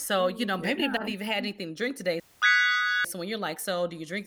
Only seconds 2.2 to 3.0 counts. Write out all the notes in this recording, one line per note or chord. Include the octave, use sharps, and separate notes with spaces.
D#6 F#6 G#6 B6 C#7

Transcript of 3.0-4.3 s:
So when you're like, so do you drink?